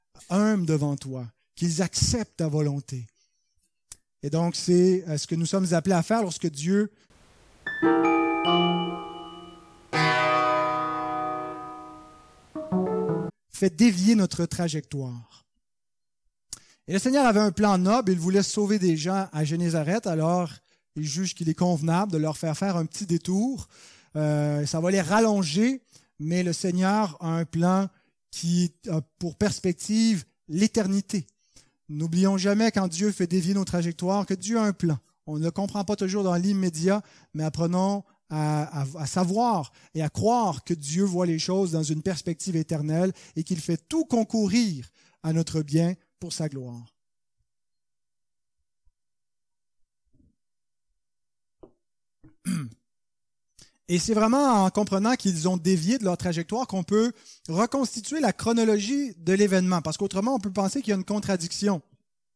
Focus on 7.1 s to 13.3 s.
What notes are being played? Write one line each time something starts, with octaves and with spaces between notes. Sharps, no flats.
A6
E4 G4 A#4
G#5 D#6 D7
F3 F4 D6 F#7
B2 D#3
D#4
F#3
A4
E3